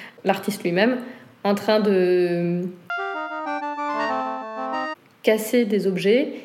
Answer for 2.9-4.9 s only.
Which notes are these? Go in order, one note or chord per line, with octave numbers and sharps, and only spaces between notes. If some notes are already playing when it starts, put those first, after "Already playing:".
Already playing: F5
G4
D#4
D#4
D4 G5
D4 A5
D4 D6
C6
A3
A#5
C4 A5
A3
A3
C4
D#4 A#5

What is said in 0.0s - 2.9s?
l'artiste lui-même en train de